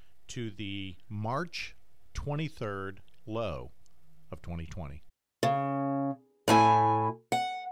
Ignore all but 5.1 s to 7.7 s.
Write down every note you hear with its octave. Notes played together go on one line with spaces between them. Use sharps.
C#3
A2 E4 G#5
F#5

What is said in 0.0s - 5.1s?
to the March 23rd low of 2020.